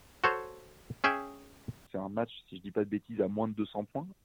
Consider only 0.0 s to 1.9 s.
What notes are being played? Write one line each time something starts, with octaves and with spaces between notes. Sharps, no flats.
F#4 A4 C5 C#5
C#4 G#4 E5 G5